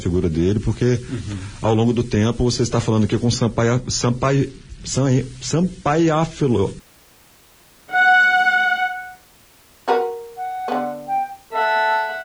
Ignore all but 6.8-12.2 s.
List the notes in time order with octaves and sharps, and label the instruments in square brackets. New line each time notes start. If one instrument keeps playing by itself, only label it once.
[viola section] F#5
[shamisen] F#4 A#4 B4
[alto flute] F#5
[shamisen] D3 B3
[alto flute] G5
[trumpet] A4 [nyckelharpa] E5 F#5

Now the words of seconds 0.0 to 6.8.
figura dele, porque ao longo do tempo você está falando aqui com Sampaio, Sampaio, Sampaiófilos,